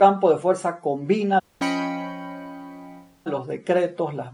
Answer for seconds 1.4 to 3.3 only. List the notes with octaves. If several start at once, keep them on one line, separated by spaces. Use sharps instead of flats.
F3 C#4 D#5 G5 B5 C#7